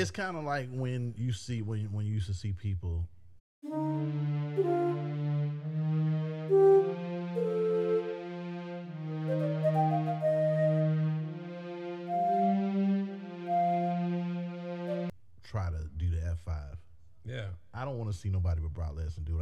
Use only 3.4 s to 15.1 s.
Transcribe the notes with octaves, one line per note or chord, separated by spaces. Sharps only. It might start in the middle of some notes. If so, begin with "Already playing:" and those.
D4
D3 D#4
G4
F4
D#3
F3 G4
A#4
F3 A4
D#3
C5
D5
D#5
G5
F5
F5
D#3 D#5
F3
G3 F5
F3
F3 F5
F3
D5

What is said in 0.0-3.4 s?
It's kind of like when you see when when you used to see people